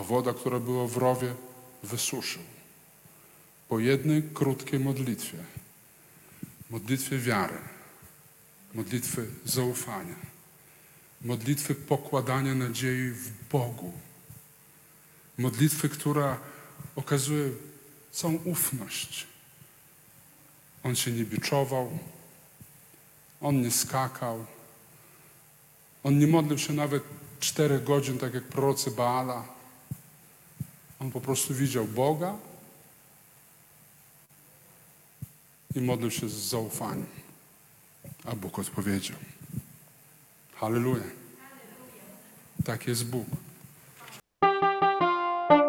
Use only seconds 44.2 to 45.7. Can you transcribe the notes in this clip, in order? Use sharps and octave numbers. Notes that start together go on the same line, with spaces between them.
G4
G4
G4
F4
D4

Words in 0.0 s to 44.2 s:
woda, która była w rowie, wysuszył. Po jednej krótkiej modlitwie, modlitwie wiary, modlitwy zaufania, modlitwy pokładania nadziei w Bogu, modlitwy, która okazuje całą ufność. On się nie biczował, on nie skakał, on nie modlił się nawet czterech godzin, tak jak prorocy Baala. On po prostu widział Boga i modlił się z zaufaniem. A Bóg odpowiedział. Halleluja. Tak jest Bóg.